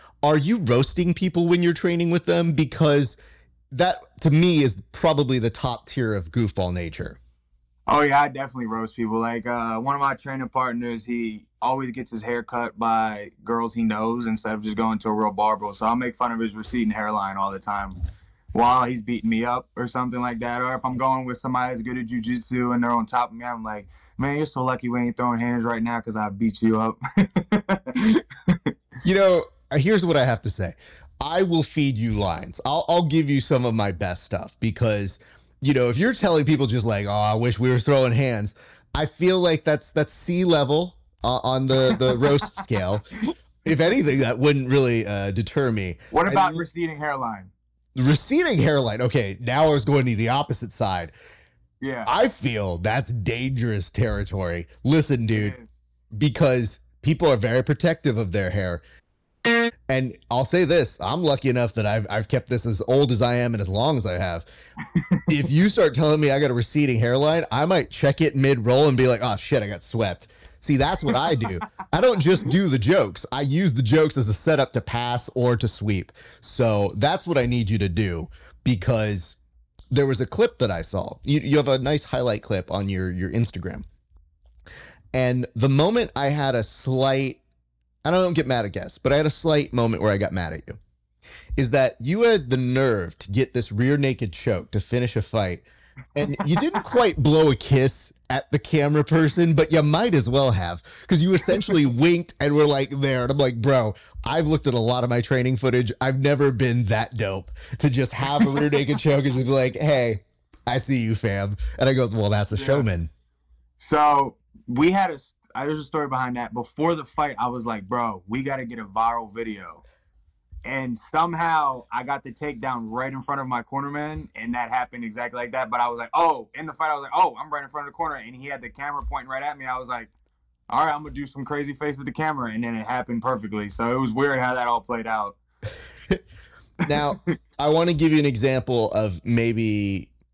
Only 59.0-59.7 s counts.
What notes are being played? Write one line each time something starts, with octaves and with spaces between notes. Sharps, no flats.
A#3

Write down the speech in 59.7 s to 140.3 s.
And I'll say this, I'm lucky enough that I've I've kept this as old as I am and as long as I have. if you start telling me I got a receding hairline, I might check it mid roll and be like, "Oh shit, I got swept." See, that's what I do. I don't just do the jokes. I use the jokes as a setup to pass or to sweep. So that's what I need you to do because there was a clip that I saw. You, you have a nice highlight clip on your, your Instagram. And the moment I had a slight, I don't get mad at guests, but I had a slight moment where I got mad at you. Is that you had the nerve to get this rear naked choke to finish a fight and you didn't quite blow a kiss at the camera person, but you might as well have because you essentially winked and were like there. And I'm like, bro, I've looked at a lot of my training footage. I've never been that dope to just have a rear naked choke and just be like, hey, I see you, fam. And I go, well, that's a yeah. showman. So we had a, there's a story behind that. Before the fight, I was like, bro, we got to get a viral video and somehow I got the takedown right in front of my cornerman, and that happened exactly like that. But I was like, oh, in the fight, I was like, oh, I'm right in front of the corner, and he had the camera pointing right at me. I was like, all right, I'm gonna do some crazy face at the camera, and then it happened perfectly. So it was weird how that all played out. now, I want to give you an example of maybe